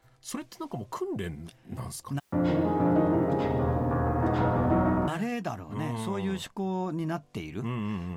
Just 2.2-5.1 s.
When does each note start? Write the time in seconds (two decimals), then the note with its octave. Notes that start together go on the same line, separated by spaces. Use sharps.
2.32 F2 D4
2.48 D#3
2.56 D#4
2.64 G#3
2.80 F2 D4
2.96 D#3 D#4
3.12 C3 D#4
3.27 C#3
3.43 E1
3.59 D#2
3.75 E1
3.91 D#2
4.06 E1
4.22 B2 D#4
4.38 F#1
4.54 E2
4.70 F#3 D#4
4.85 D#4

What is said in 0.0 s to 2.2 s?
それってなんかもう訓練なんですかね？